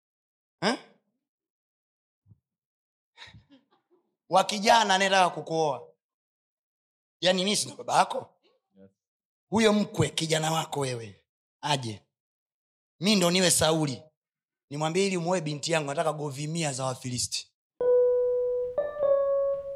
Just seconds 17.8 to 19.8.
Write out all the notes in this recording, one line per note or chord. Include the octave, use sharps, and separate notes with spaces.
B4
D5
C#5